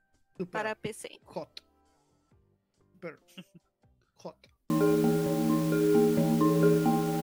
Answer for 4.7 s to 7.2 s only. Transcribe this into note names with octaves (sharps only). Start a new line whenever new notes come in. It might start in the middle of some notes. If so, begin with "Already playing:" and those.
Already playing: E3 A#3 D#4
G#4
A#3
E3
D#4
G#4
A#3
E3
D#4
G#4
A#3